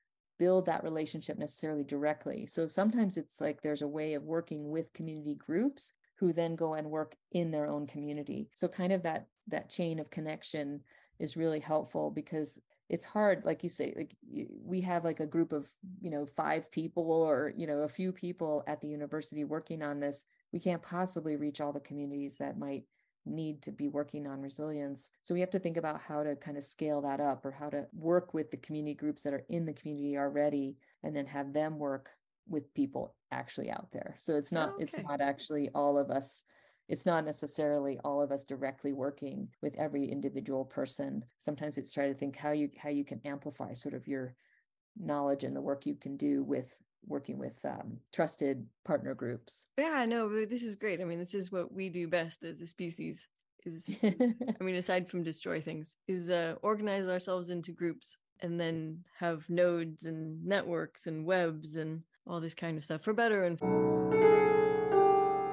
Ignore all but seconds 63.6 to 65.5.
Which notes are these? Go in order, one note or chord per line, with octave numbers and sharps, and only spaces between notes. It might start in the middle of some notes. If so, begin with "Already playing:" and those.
Already playing: C#2 B2 F#3 B3 D#4 A4
A4
G#4
A4
G4